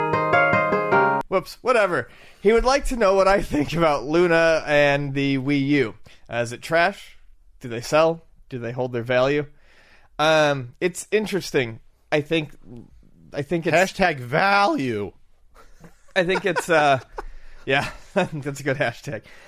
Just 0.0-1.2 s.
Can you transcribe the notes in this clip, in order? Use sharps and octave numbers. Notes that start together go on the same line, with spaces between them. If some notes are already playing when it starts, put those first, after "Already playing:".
Already playing: D#3 G#4 A#4
C5 D#5
C#5 F5
C5 D#5
G#4 C5
C#3 G#3 C#4 G4 A#4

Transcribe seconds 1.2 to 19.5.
Whoops, whatever. He would like to know what I think about Luna and the Wii U. Uh, is it trash? Do they sell? Do they hold their value? Um, it's interesting. I think. I think it's. Hashtag value. I think it's uh yeah, that's a good hashtag.